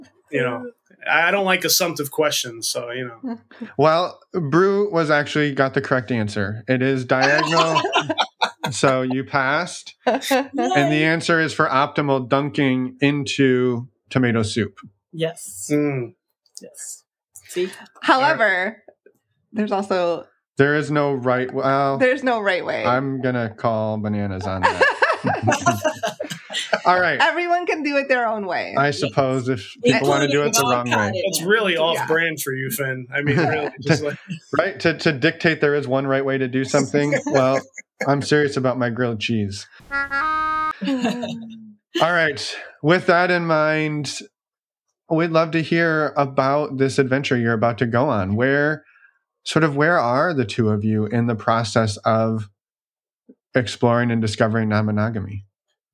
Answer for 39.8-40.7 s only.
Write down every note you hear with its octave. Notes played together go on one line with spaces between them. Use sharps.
C#4
C#4
D#4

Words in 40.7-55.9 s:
All right. With that in mind, we'd love to hear about this adventure you're about to go on. Where, sort of, where are the two of you in the process of exploring and discovering non monogamy?